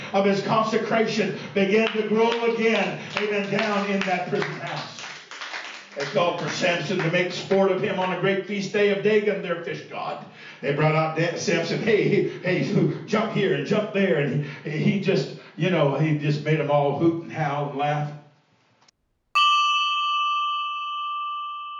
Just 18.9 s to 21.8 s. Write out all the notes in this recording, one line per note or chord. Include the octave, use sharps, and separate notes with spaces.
D6 E7 F#7 G7